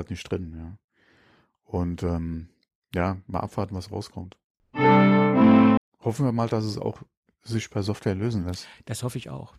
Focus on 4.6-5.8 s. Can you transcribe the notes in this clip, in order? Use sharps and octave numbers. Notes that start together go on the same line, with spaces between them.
C3 G3 D4 A4
A2 A3 C4 E4